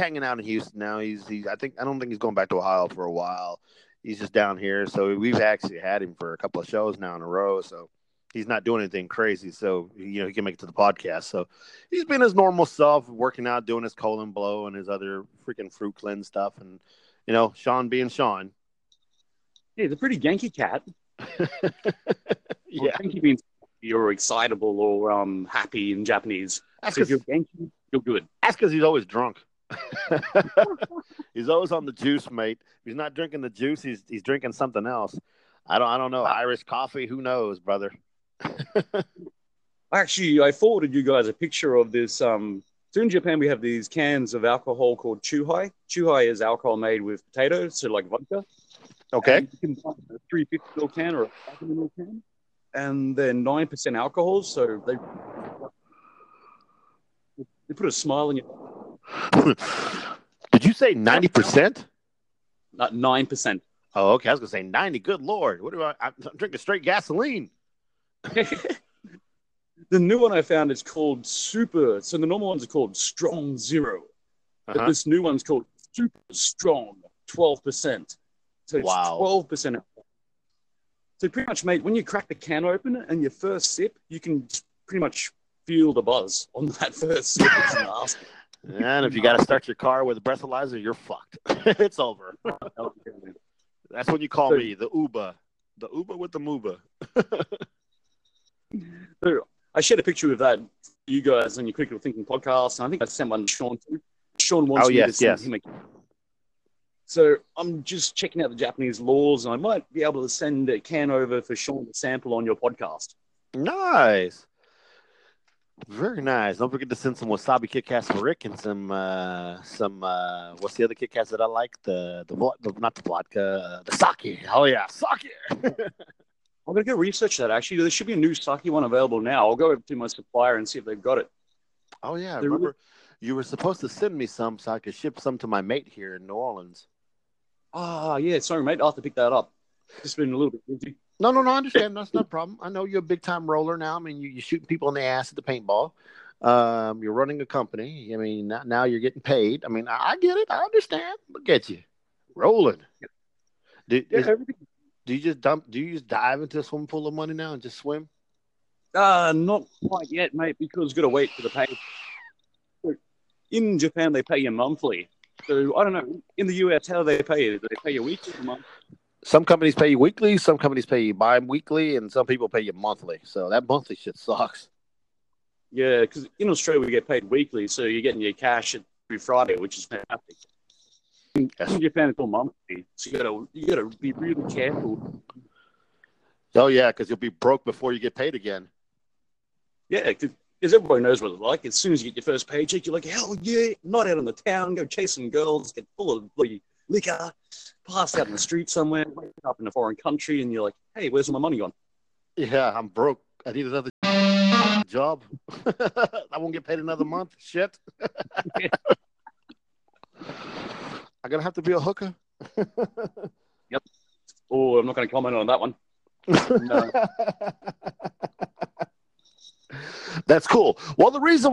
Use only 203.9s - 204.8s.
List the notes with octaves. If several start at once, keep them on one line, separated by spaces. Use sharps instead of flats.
G3
A#3
G#3